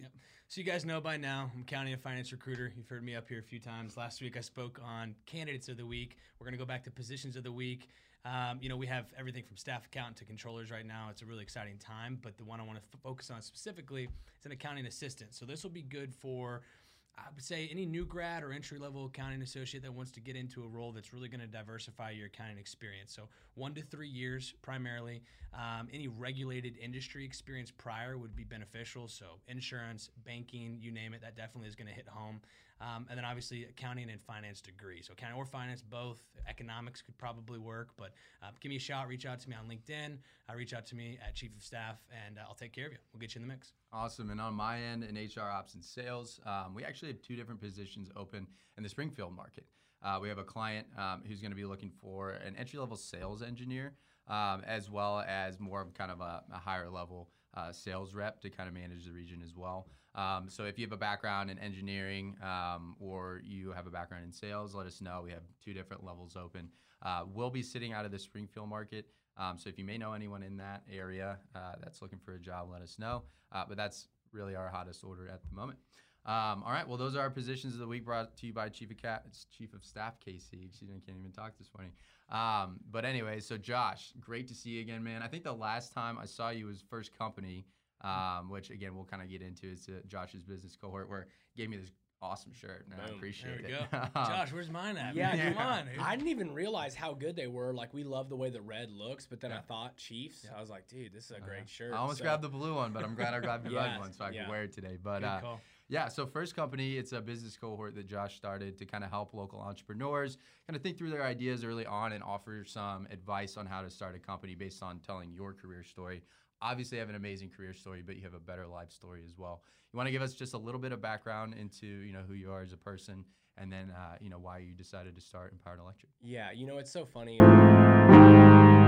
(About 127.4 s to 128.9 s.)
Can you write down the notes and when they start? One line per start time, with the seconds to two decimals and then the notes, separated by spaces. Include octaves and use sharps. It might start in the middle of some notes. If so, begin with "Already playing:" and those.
Already playing: G#2 E3 A3 C4 F4
128.09 G#2 D#3 G3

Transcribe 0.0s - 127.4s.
Yep. So you guys know by now, I'm County and Finance Recruiter. You've heard me up here a few times. Last week I spoke on candidates of the week. We're going to go back to positions of the week. Um, you know, we have everything from staff accountant to controllers right now. It's a really exciting time, but the one I want to f- focus on specifically is an accounting assistant. So this will be good for I would say any new grad or entry level accounting associate that wants to get into a role that's really going to diversify your accounting experience. So, one to three years primarily. Um, any regulated industry experience prior would be beneficial. So, insurance, banking, you name it, that definitely is going to hit home. Um, and then obviously, accounting and finance degree. So, accounting or finance, both. Economics could probably work, but uh, give me a shout. Reach out to me on LinkedIn. Uh, reach out to me at Chief of Staff, and uh, I'll take care of you. We'll get you in the mix. Awesome. And on my end, in HR ops and sales, um, we actually have two different positions open in the Springfield market. Uh, we have a client um, who's going to be looking for an entry level sales engineer, um, as well as more of kind of a, a higher level uh, sales rep to kind of manage the region as well. Um, so if you have a background in engineering um, or you have a background in sales, let us know. We have two different levels open. Uh, we'll be sitting out of the Springfield market. Um, so if you may know anyone in that area uh, that's looking for a job, let us know. Uh, but that's really our hottest order at the moment. Um, all right. Well, those are our positions of the week brought to you by Chief of, Cat, Chief of Staff. Excuse me, I can't even talk this morning. Um, but anyway, so Josh, great to see you again, man. I think the last time I saw you was First Company, um, which again we'll kind of get into. It's uh, Josh's business cohort where he gave me this awesome shirt, and I Boom. There appreciate we it. go. Josh, where's mine at? Yeah, man? dude. come on. dude. I didn't even realize how good they were. Like we love the way the red looks, but then I thought Chiefs. I was like, dude, this is a great shirt. I almost So- grabbed the blue one, but I'm glad I grabbed the red Yeah, one so I yeah. could wear it today. But Good uh, call. yeah, so First Company, it's a business cohort that Josh started to kind of help local entrepreneurs kind of think through their ideas early on and offer some advice on how to start a company based on telling your career story. Obviously, have an amazing career story, but you have a better life story as well. You want to give us just a little bit of background into you know who you are as a person, and then uh, you know why you decided to start Empowered Electric. Yeah, you know it's so funny.